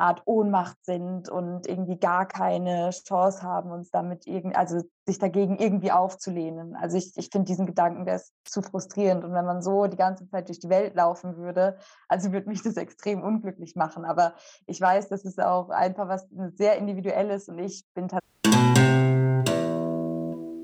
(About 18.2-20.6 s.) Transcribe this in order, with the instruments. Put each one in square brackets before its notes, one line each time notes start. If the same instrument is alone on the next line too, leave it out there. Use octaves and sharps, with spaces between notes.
[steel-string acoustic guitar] A2
B2
C3
E2